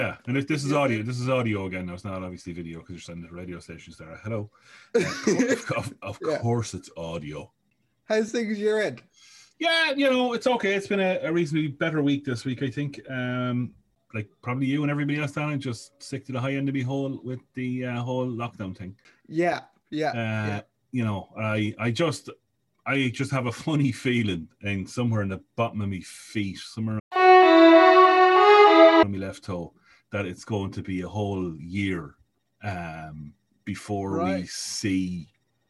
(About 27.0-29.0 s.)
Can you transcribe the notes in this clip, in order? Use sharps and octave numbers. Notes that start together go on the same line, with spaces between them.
F#4
E4
F#4
F#4
G#4
E4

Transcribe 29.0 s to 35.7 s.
on my left toe, that it's going to be a whole year um, before we see